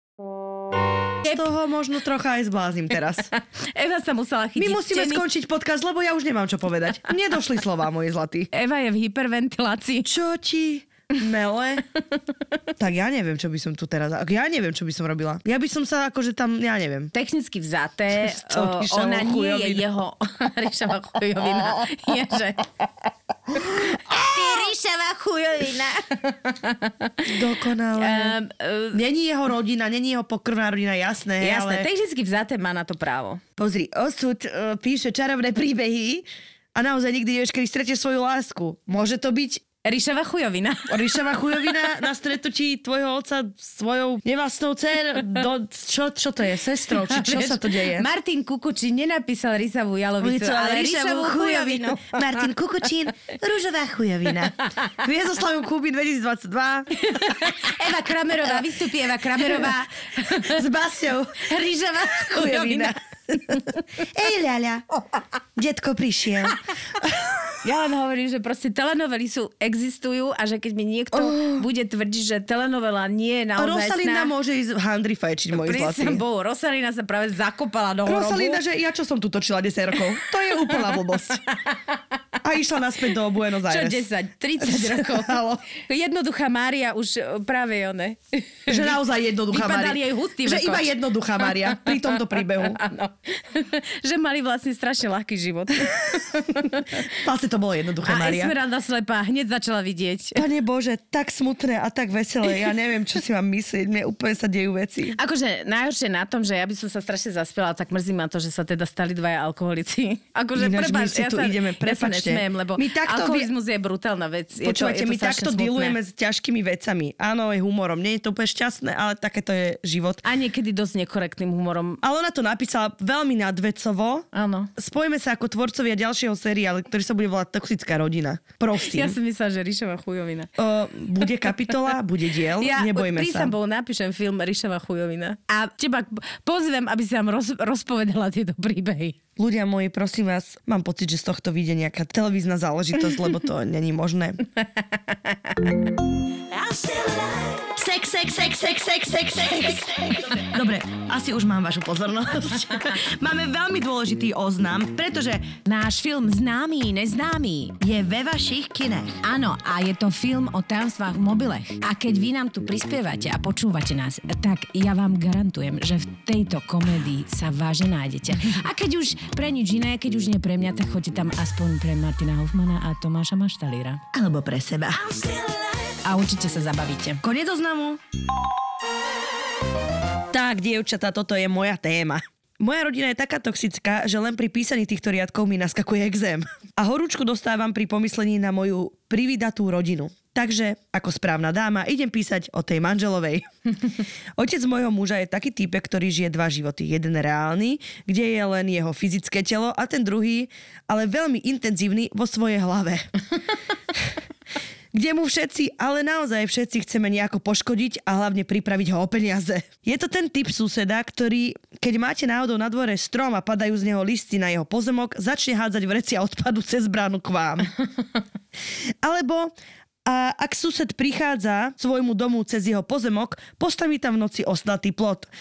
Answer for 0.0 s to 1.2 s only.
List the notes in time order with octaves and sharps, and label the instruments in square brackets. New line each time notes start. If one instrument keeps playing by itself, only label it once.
[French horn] G3
[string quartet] G2 F#4 A#4 [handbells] B4 C6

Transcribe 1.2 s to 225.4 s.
z tep. toho možno trocha aj zbláznim teraz. Eva sa musela chytiť My musíme steny. skončiť podcast, lebo ja už nemám čo povedať. Nedošli slova, môj zlatý. Eva je v hyperventilácii. Čo ti mele? tak ja neviem, čo by som tu teraz... Ja neviem, čo by som robila. Ja by som sa akože tam... Ja neviem. Technicky vzaté, o, ona nie je jeho... ríšavá chujovina. Je, že... Ty Ríšava chujovina. Dokonale. Um, uh, Není jeho rodina, není jeho pokrvná rodina, jasné. jasné, ale... technicky vzaté má na to právo. Pozri, osud uh, píše čarovné príbehy a naozaj nikdy nevieš, kedy stretieš svoju lásku. Môže to byť Ríšava chujovina. Ríšava chujovina na stretnutí tvojho otca s svojou nevlastnou dcer. Do, čo, čo to je? Sestrou? Či čo Vieš, sa to deje? Martin Kukučín nenapísal Rísavú jalovicu, ale Ríšavú chujovinu. Martin Kukučín, rúžová chujovina. Hviezdoslavom Kuby 2022 Eva Kramerová, vystupí Eva Kramerová. s Basťou. Rížavá chujovina. Ej, ľaľa, detko prišiel. Ja len hovorím, že proste telenovely sú, existujú a že keď mi niekto oh. bude tvrdiť, že telenovela nie je naozaj Rosalinda môže ísť handry fajčiť, môj zlatý. Bohu, Rosalina sa práve zakopala do hrobu. Rosalinda, že ja čo som tu točila 10 rokov? To je úplná blbosť. A išla naspäť do Buenos Čo Aires. 10, 30 rokov. Jednoduchá Mária už e, práve one. Že naozaj jednoduchá Vypadali Mária. jej hustý Že iba jednoduchá Mária pri tomto príbehu. Áno. že mali vlastne strašne ľahký život. Vlastne to bolo jednoduché, A Mária. Esmeralda slepá hneď začala vidieť. Pane Bože, tak smutné a tak veselé. Ja neviem, čo si mám myslieť. Mne úplne sa dejú veci. Akože najhoršie na tom, že ja by som sa strašne zaspela, tak mrzí ma to, že sa teda stali dvaja alkoholici. Akože Ináč my prepáč, si ja tu sa, ideme, ja sa prepačte. nesmiem, lebo My takto alkoholizmus je brutálna vec. Je to, je to my takto smutné. dealujeme s ťažkými vecami. Áno, aj humorom. Nie je to úplne šťastné, ale takéto je život. A niekedy dosť nekorektným humorom. Ale ona to napísala veľmi nadvecovo. Áno. Spojíme sa ako tvorcovia ďalšieho seriálu, ktorý sa bude volať Toxická rodina. Prosím. Ja som myslela, že Ríšova chujovina. O, bude kapitola, bude diel, Ja nebojme sa. Bohu, napíšem film Ríšova chujovina. A teba pozvem, aby si nám roz, rozpovedala tieto príbehy. Ľudia moji, prosím vás, mám pocit, že z tohto vyjde nejaká televízna záležitosť, lebo to není možné. Sex, sex, sex, sex, sex, sex, sex. Dobre, asi už mám vašu pozornosť. Máme veľmi dôležitý oznam, pretože Náš film Známy, neznámy je ve vašich kinech. Áno, a je to film o tajomstvách v mobilech. A keď vy nám tu prispievate a počúvate nás, tak ja vám garantujem, že v tejto komédii sa vážne nájdete. A keď už pre nič iné, keď už nie pre mňa, tak choďte tam aspoň pre Martina Hoffmana a Tomáša Maštalíra. Alebo pre seba. A určite sa zabavíte. Koniec oznamu. Tak, dievčatá, toto je moja téma. Moja rodina je taká toxická, že len pri písaní týchto riadkov mi naskakuje exém. A horúčku dostávam pri pomyslení na moju privydatú rodinu. Takže, ako správna dáma, idem písať o tej manželovej. Otec môjho muža je taký typek, ktorý žije dva životy. Jeden reálny, kde je len jeho fyzické telo a ten druhý, ale veľmi intenzívny vo svojej hlave kde mu všetci, ale naozaj všetci chceme nejako poškodiť a hlavne pripraviť ho o peniaze. Je to ten typ suseda, ktorý, keď máte náhodou na dvore strom a padajú z neho listy na jeho pozemok, začne hádzať vrecia odpadu cez bránu k vám. Alebo a ak sused prichádza svojmu domu cez jeho pozemok, postaví tam v noci osnatý plot.